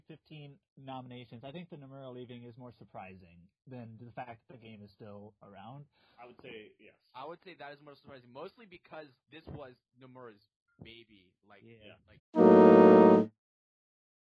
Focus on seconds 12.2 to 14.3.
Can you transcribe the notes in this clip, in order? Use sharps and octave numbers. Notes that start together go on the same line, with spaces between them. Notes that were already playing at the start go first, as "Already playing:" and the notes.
A2 F#3 A#3 D#4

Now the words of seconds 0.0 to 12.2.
15 nominations, I think the Nomura leaving is more surprising than the fact that the game is still around. I would say yes. I would say that is more surprising, mostly because this was Nomura's baby. Like, Yeah. like,